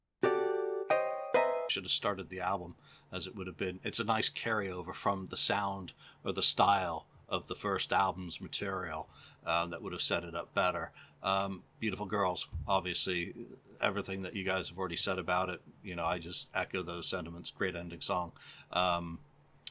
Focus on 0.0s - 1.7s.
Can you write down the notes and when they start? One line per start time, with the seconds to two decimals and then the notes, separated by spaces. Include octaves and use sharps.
0.23 F#4 G4 A4 D5
0.90 C5 C#5 D#5 G5
1.34 B4 C5 D#5 E5 G#5 A#5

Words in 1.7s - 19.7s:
should have started the album as it would have been. It's a nice carryover from the sound or the style of the first album's material uh, that would have set it up better. Um, beautiful girls obviously everything that you guys have already said about it you know i just echo those sentiments. Great ending song. Um,